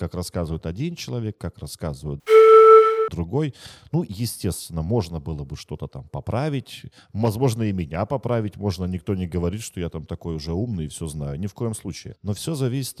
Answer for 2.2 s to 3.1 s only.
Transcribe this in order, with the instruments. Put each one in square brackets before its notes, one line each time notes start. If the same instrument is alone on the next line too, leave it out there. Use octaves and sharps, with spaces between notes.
[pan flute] A4